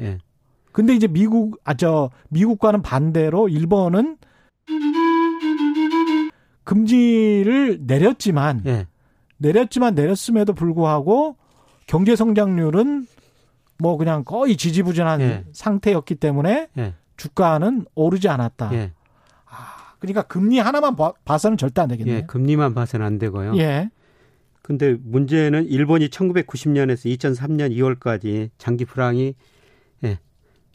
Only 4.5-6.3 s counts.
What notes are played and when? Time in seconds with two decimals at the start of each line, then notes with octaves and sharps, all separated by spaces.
4.68 D#4
4.80 D4
4.93 E4
5.41 D#4
5.57 D4
5.74 D#4
5.90 E4
6.06 D#4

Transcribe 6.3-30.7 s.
금지를 내렸지만 예. 내렸지만 내렸음에도 불구하고 경제 성장률은 뭐 그냥 거의 지지부진한 예. 상태였기 때문에 예. 주가는 오르지 않았다. 예. 아, 그러니까 금리 하나만 봐서는 절대 안 되겠네요. 예, 금리만 봐서는 안 되고요. 예. 근데 문제는 일본이 1990년에서 2003년 2월까지 장기 불황이 예,